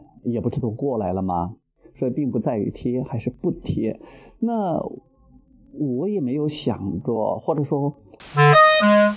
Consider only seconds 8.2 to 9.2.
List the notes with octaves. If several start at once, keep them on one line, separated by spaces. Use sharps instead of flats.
D3
D#5
G#3